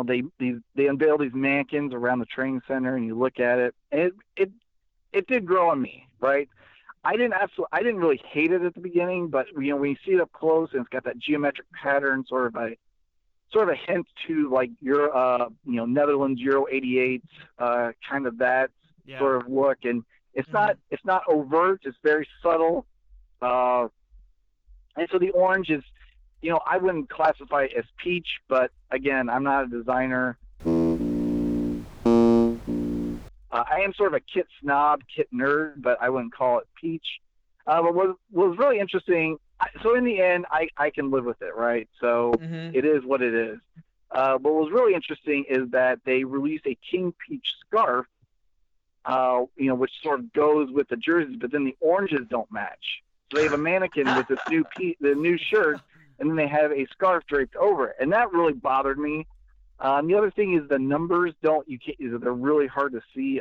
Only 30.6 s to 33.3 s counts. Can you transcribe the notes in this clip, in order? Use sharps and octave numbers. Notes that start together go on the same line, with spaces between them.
E2
A#1
A#2
A#1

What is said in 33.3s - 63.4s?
Uh, I am sort of a kit snob, kit nerd, but I wouldn't call it peach. Uh, but what was really interesting, I, so in the end, I, I can live with it, right? So Mhm. it is what it is. Uh, what was really interesting is that they released a King Peach scarf, uh, you know, which sort of goes with the jerseys, but then the oranges don't match. So they have a mannequin with this new pe- the new shirt, and then they have a scarf draped over it, and that really bothered me. Um, the other thing is the numbers don't you can't they're really hard to see